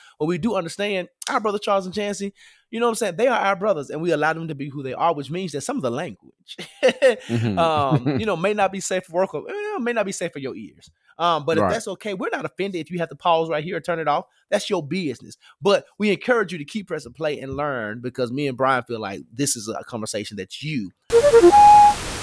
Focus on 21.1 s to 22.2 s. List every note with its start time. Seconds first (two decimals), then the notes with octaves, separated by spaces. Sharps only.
21.13 A#4
21.22 D5
21.32 A#4
21.42 F4
21.52 G#5